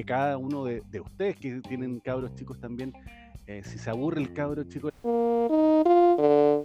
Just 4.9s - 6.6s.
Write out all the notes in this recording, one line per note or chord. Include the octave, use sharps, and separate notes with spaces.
A#3
D#4
F4
D3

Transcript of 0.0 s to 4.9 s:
que cada uno de ustedes que tienen cabros chicos también, eh, si se aburre el cabro chico,